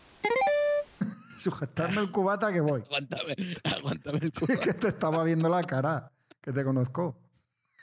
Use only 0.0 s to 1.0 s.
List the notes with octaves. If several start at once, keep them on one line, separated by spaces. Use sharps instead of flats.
G#4
A#4
C5
G5
D5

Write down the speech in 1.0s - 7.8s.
sujetadme el cubata que voy. Aguántame, aguántame el cubata. que te estaba viendo la cara, que te conozco.